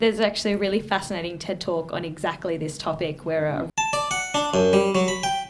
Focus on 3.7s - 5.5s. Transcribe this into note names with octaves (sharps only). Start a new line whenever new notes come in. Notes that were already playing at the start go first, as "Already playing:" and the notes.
A5
D5
F#5
D4
F#2
G3
F#3
B5
G5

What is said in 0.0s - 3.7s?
There's actually a really fascinating TED talk on exactly this topic, where a hmm.